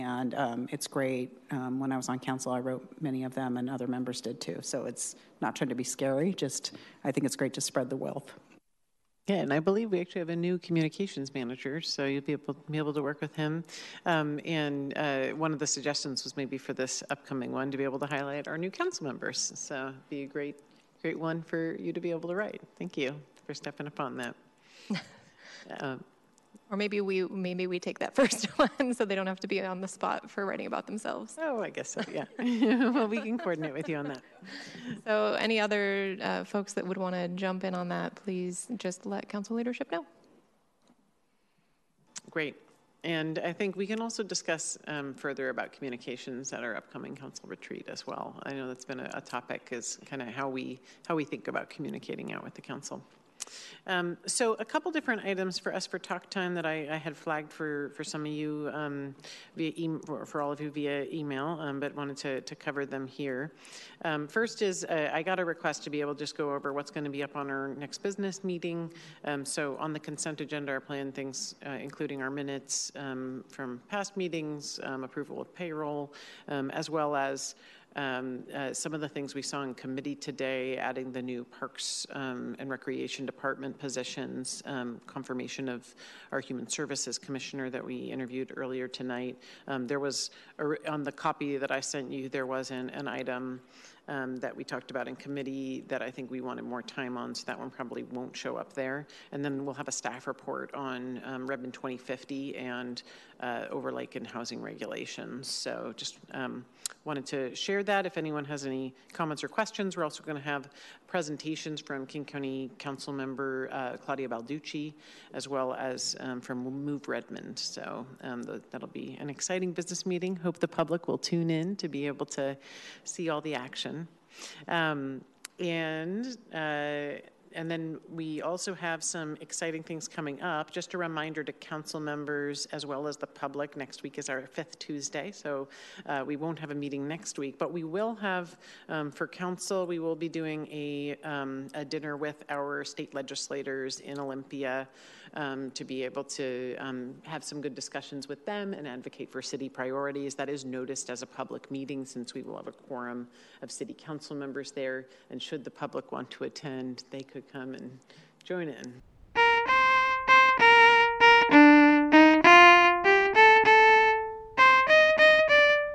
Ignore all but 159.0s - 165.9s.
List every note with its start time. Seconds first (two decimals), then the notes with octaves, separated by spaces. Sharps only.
159.36 A#4
159.67 C5
160.28 C5
160.59 A#4
161.21 A#4
161.51 D4
162.12 D#4
162.43 F4
163.04 G4
163.35 A4
163.65 A4
164.58 C5
164.88 D#5
165.18 D#5
165.49 D5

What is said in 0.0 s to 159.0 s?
and um, it's great. Um, when I was on council, I wrote many of them, and other members did too. So it's not trying to be scary. Just I think it's great to spread the wealth. Yeah, and I believe we actually have a new communications manager, so you'll be able, be able to work with him. Um, and uh, one of the suggestions was maybe for this upcoming one to be able to highlight our new council members. So be a great, great one for you to be able to write. Thank you for stepping up on that. um, Or maybe we maybe we take that first one so they don't have to be on the spot for writing about themselves. oh, I guess so. Yeah. well, we can coordinate with you on that. So any other uh, folks that would want to jump in on that, please just let council leadership know. Great. And I think we can also discuss um, further about communications at our upcoming council retreat as well. I know that's been a, a topic is kind of how we how we think about communicating out with the council. Um, so a couple different items for us for talk time that I, I had flagged for, for some of you um, via e- for, all of you via email, um, but wanted to, to cover them here. Um, first is uh, I got a request to be able to just go over what's going to be up on our next business meeting. Um, so on the consent agenda, our plan things, uh, including our minutes um, from past meetings, approval of payroll, as well as um, uh, some of the things we saw in committee today, adding the new Parks um, and Recreation Department positions, um, confirmation of our Human Services Commissioner that we interviewed earlier tonight. Um, there was, a, on the copy that I sent you, there was an, an item um, that we talked about in committee that I think we wanted more time on, so that one probably won't show up there. And then we'll have a staff report on um, Redmond 2050 and uh, overlake and housing regulations. So just um, wanted to share that. If anyone has any comments or questions, we're also going to have presentations from King County Council Member uh, Claudia Balducci, as well as um, from Move Redmond. So um, the, that'll be an exciting business meeting. Hope the public will tune in to be able to see all the action. Um, and uh, and then we also have some exciting things coming up. Just a reminder to council members as well as the public next week is our fifth Tuesday, so uh, we won't have a meeting next week, but we will have um, for council, we will be doing a, um, a dinner with our state legislators in Olympia um, to be able to um, have some good discussions with them and advocate for city priorities. That is noticed as a public meeting since we will have a quorum of city council members there. And should the public want to attend, they could come and join in.